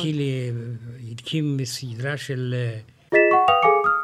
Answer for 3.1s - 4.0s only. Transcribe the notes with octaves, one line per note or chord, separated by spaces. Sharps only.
F4 G#4 D#5 A6 B6 E7
F#5 C#6
B4 F5 G5 D#6 F7
G#4 A4 F5 G#5 D6 C#7
D#6 F6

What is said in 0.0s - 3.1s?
התחיל, אה, הקים סדרה של אה,